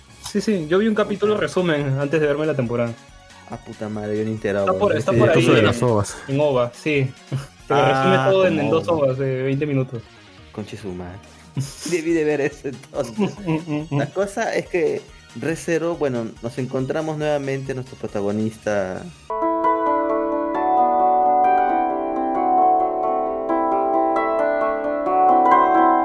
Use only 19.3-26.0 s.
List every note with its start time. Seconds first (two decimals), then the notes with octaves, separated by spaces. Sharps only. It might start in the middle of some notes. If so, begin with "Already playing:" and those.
Already playing: A3 B4
19.42 E4
19.64 A3 B4
19.86 D4
20.09 A3
20.32 D4
20.54 F#3 A5
20.77 B3 D4
20.99 F#3
21.22 B3 D4
21.44 G3 G5
21.58 F#5
21.67 C4 E4 G5
21.90 G3
22.13 C4 E4
22.35 F#3 F#5
22.58 A3 C4
22.80 F#3
23.03 A3 C4
23.26 G3
23.49 C4 E4
23.71 G3
23.93 C4 E4
24.16 A3 E5
24.39 D4
24.61 A3
24.84 D4
25.06 F#3
25.29 C4 E4
25.45 B4
25.51 F#3 C5
25.74 C4 E4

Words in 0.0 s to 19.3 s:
sí, sí. Yo vi un capítulo resumen antes de verme la temporada. Ah, puta madre, yo ni enterado. Está por- está Sí, por ahí. De las ovas. En OVA, sí. Lo Ah, resume todo en, dos OVA. ovas de 20 minutos. Conche su madre. Debí de ver eso entonces. La cosa es que Recero, bueno, nos encontramos nuevamente nuestro protagonista,